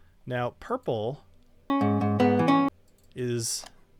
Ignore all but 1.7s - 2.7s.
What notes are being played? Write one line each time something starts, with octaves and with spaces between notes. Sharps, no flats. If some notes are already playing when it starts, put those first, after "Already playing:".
Already playing: C#4
G#2
G#2
G#2 B3
E3
C#4